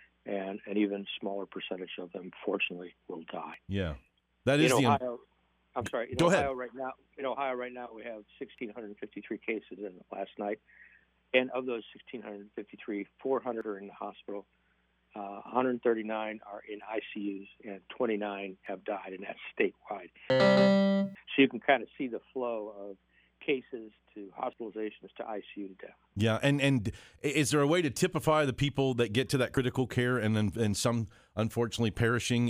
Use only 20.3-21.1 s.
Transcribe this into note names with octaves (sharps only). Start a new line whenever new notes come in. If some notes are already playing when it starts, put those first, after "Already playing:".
Already playing: C3
G3
G3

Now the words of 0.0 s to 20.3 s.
and an even smaller percentage of them, fortunately, will die. Yeah, that is in the. Ohio, I'm sorry. In Go Ohio ahead. right now, in Ohio right now, we have 1,653 cases in last night, and of those 1,653, 400 are in the hospital. Uh, 139 are in ICUs and 29 have died, and that's statewide.